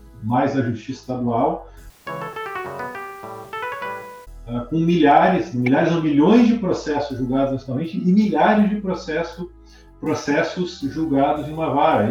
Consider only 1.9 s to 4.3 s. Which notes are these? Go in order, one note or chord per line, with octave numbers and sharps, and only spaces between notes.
C#2 C#3 E3 C#5
A4
A4
G4
F#4
F#2 C#3 G3
B3
G4
A2 G3
A4
B4
C#5
A2 G3 B4